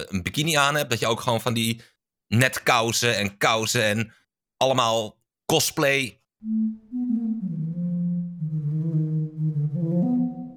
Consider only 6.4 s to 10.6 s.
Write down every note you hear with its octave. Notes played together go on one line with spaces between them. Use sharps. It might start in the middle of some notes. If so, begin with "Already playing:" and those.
A3
B3
A3
A#3
A3
F#3
E3
D#3
E3
F3
D#3
D#3
D3
D#3
E3
D#3
D#3
D3
D3
F3
E3
F3
B3